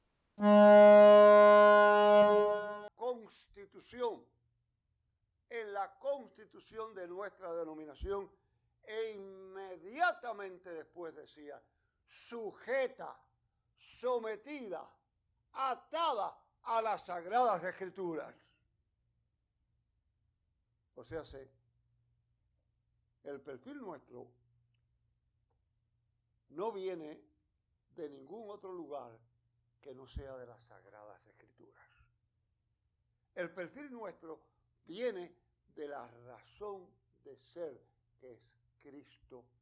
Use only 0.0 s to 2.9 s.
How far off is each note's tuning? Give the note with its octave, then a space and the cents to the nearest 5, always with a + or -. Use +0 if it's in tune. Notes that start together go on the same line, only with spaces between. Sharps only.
G#3 +0